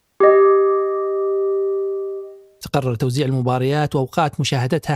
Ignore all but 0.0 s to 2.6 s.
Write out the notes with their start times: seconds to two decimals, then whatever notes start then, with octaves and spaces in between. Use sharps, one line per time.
0.20 G4 D#5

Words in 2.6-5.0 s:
تقرر توزيع المباريات وأوقات مشاهدتها